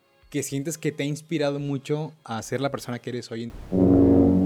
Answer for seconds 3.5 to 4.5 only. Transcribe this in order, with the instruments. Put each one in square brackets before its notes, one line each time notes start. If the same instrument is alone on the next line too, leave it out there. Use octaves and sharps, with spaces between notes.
[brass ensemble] A#1 F#2